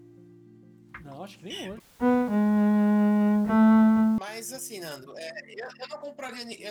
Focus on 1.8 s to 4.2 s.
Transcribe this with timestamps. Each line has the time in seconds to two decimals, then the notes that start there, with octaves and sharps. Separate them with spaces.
2.01 B3
2.30 G#3
3.46 A3